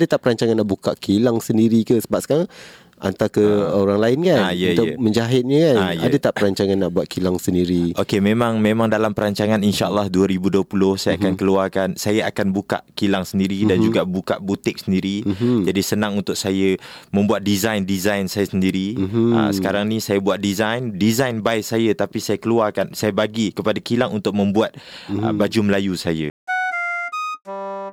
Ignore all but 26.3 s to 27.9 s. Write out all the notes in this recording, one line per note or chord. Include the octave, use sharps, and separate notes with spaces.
F#5
F5
D#6
G3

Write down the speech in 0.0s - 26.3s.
tak perancangan nak buka kilang sendiri ke? Sebab sekarang hantar ke orang lain kan Ah, ya, untuk ya. menjahitnya kan. Ah, ya. Ada tak perancangan nak buat kilang sendiri? Okey memang memang dalam perancangan insyaallah 2020 saya Mhm. akan keluarkan saya akan buka kilang sendiri dan juga buka butik sendiri. Mhm. Jadi senang untuk saya membuat design-design saya sendiri. Mhm. Ah, sekarang ni saya buat design, design by saya tapi saya keluarkan saya bagi kepada kilang untuk membuat ah, baju Melayu saya.